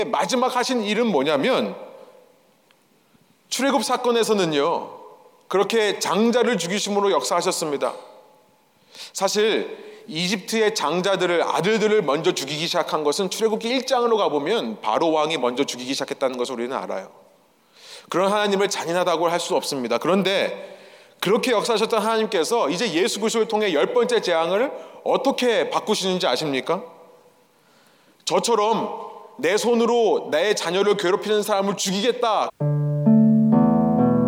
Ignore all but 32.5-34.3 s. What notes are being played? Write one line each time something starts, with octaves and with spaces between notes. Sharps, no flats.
D3
A3
E2
B2